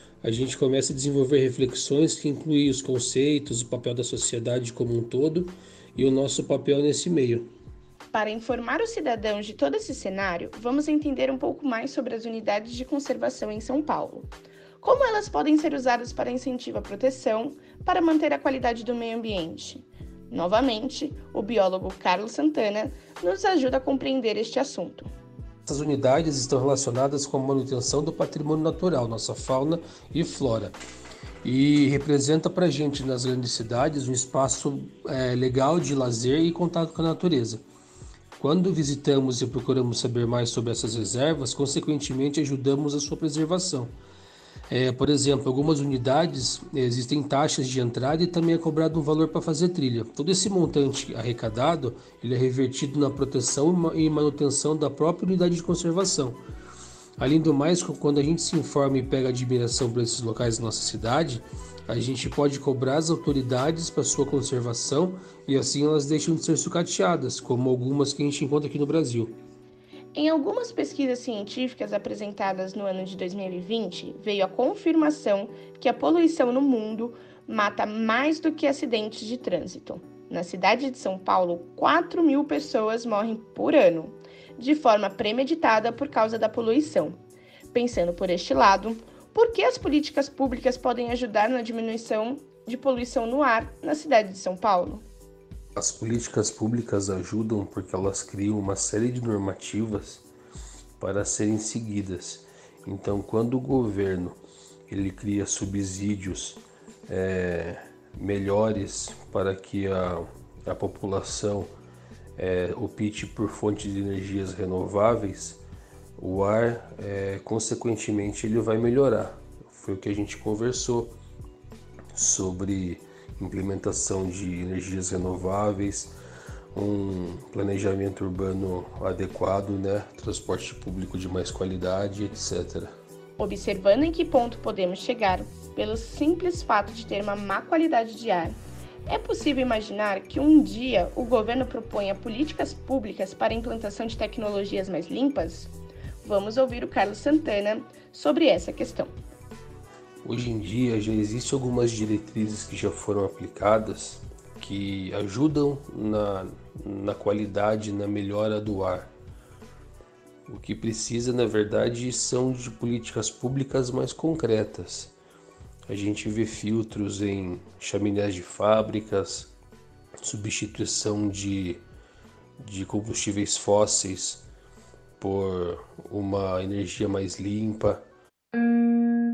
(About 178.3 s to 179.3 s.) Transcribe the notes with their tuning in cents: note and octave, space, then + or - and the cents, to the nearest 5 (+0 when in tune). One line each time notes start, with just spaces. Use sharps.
A#3 +15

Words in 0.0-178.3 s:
a gente começa a desenvolver reflexões que incluem os conceitos, o papel da sociedade como um todo e o nosso papel nesse meio. Para informar os cidadãos de todo esse cenário, vamos entender um pouco mais sobre as unidades de conservação em São Paulo. Como elas podem ser usadas para incentivo à proteção, para manter a qualidade do meio ambiente. Novamente, o biólogo Carlos Santana nos ajuda a compreender este assunto. Essas unidades estão relacionadas com a manutenção do patrimônio natural, nossa fauna e flora. E representa para a gente nas grandes cidades um espaço é, legal de lazer e contato com a natureza. Quando visitamos e procuramos saber mais sobre essas reservas, consequentemente ajudamos a sua preservação. É, por exemplo, algumas unidades existem taxas de entrada e também é cobrado um valor para fazer trilha. Todo esse montante arrecadado ele é revertido na proteção e manutenção da própria unidade de conservação. Além do mais, quando a gente se informa e pega admiração por esses locais da nossa cidade, a gente pode cobrar as autoridades para sua conservação e assim elas deixam de ser sucateadas, como algumas que a gente encontra aqui no Brasil. Em algumas pesquisas científicas apresentadas no ano de 2020, veio a confirmação que a poluição no mundo mata mais do que acidentes de trânsito. Na cidade de São Paulo, 4 mil pessoas morrem por ano, de forma premeditada por causa da poluição. Pensando por este lado, por que as políticas públicas podem ajudar na diminuição de poluição no ar na cidade de São Paulo? As políticas públicas ajudam porque elas criam uma série de normativas para serem seguidas. Então, quando o governo ele cria subsídios é, melhores para que a, a população é, opte por fontes de energias renováveis, o ar, é, consequentemente, ele vai melhorar. Foi o que a gente conversou sobre implementação de energias renováveis, um planejamento urbano adequado, né? transporte público de mais qualidade, etc. Observando em que ponto podemos chegar pelo simples fato de ter uma má qualidade de ar, é possível imaginar que um dia o governo proponha políticas públicas para a implantação de tecnologias mais limpas? Vamos ouvir o Carlos Santana sobre essa questão. Hoje em dia já existem algumas diretrizes que já foram aplicadas que ajudam na, na qualidade, na melhora do ar. O que precisa, na verdade, são de políticas públicas mais concretas. A gente vê filtros em chaminés de fábricas, substituição de, de combustíveis fósseis por uma energia mais limpa.